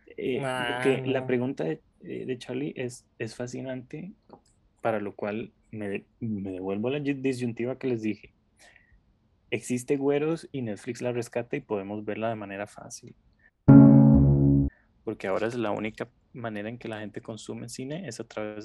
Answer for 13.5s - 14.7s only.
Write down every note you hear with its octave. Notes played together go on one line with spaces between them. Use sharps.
C#3 A3 C#4
C#2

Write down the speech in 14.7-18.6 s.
porque ahora es la única manera en que la gente consume cine es a través